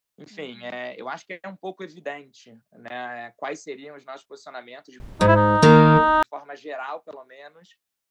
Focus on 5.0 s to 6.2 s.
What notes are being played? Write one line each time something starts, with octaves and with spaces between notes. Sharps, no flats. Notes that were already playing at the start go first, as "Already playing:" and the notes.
G#2 D#4
E4
D#4
D#3 A#3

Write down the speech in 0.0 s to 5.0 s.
Enfim, uhum. é, eu acho que é um pouco evidente né, quais seriam os nossos posicionamentos, de